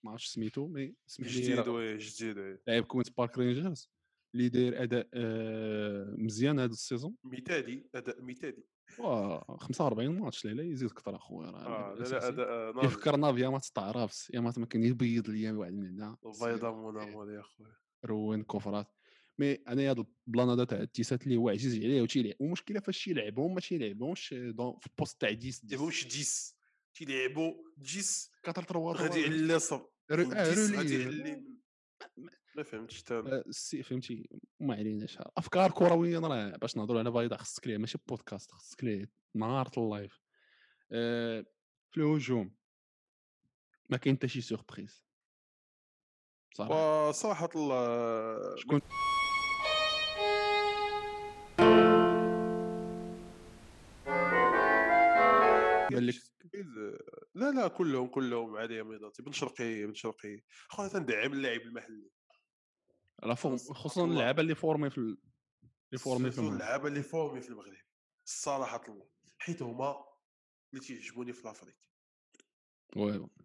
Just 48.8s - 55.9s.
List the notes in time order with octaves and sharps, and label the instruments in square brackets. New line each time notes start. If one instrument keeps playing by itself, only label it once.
[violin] C#6
D#5
G#4
[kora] F3 A3
[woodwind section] C#3 F3 D4
C2 B3 F4 F#5 A#5
A3 C#4 E4 F4 G4
F5
E2 A3 C4
F#4 A4 C#5 E5 F#5 G#5